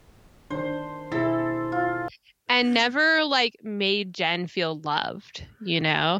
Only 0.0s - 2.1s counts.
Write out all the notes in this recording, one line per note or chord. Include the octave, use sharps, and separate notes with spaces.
D#3 D4 C5
B2 E4 G#4 A4
F4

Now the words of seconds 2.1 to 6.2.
and never like made Jen feel loved, you know?